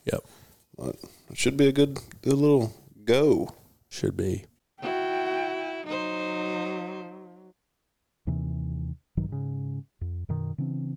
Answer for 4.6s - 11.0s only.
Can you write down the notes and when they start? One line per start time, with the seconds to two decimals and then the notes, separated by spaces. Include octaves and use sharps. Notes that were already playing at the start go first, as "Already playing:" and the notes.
4.82 E4 F#4 G5
5.86 F#3 D#4 C5
8.27 D#2 C3 E3
9.17 A#1 G2 D#3 F#3
9.28 G#2 C#3
10.01 F2
10.29 F#2 B2 D#3
10.58 C#3 E3 C4 D4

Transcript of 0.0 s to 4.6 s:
Yep, But it should be a good, good little go should be.